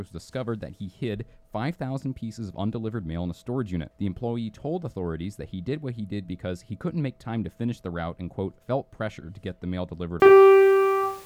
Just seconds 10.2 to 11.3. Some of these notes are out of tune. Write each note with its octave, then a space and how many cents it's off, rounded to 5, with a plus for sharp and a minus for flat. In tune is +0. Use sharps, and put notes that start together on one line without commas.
G4 -15